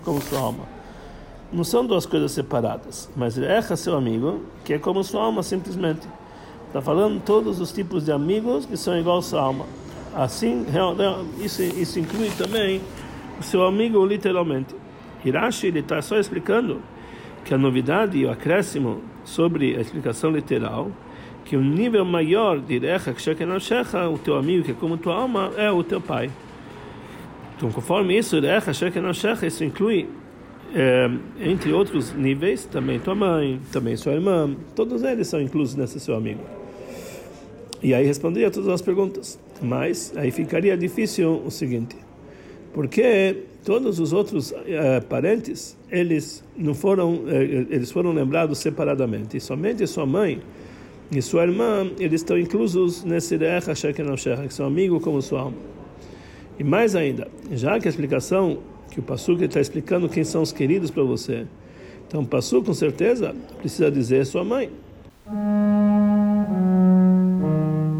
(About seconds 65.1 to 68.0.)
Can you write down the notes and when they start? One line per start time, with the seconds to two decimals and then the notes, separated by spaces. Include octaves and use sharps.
65.30 G#3
66.48 F#3
67.40 D#3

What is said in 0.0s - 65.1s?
Como sua alma não são duas coisas separadas, mas erra seu amigo, que é como sua alma simplesmente. Está falando todos os tipos de amigos que são igual a sua alma. Assim, isso, isso inclui também o seu amigo literalmente. Hirashi ele está só explicando que a novidade e o acréscimo sobre a explicação literal que o um nível maior de Recha Shecha, o teu amigo que é como tua alma, é o teu pai. Então, conforme isso, Recha Shecha, isso inclui é, entre outros níveis, também tua mãe, também sua irmã, todos eles são inclusos nesse seu amigo. E aí responderia todas as perguntas. Mas aí ficaria difícil o seguinte: porque todos os outros é, parentes eles não foram é, eles foram lembrados separadamente e somente sua mãe e sua irmã eles estão inclusos nesse recha que são amigos como sua alma. E mais ainda, já que a explicação que o Passuco está explicando quem são os queridos para você. Então, o Passuco, com certeza, precisa dizer sua mãe,